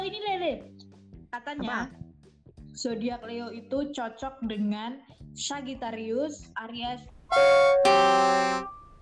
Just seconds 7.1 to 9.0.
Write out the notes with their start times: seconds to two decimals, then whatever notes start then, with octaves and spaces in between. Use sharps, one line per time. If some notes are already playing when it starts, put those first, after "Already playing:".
7.32 C#5 F5 F#5 C#6
7.85 F#3 C4 G4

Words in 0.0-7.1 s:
ini Lele. Katanya zodiak Leo itu cocok dengan Sagittarius, Aries,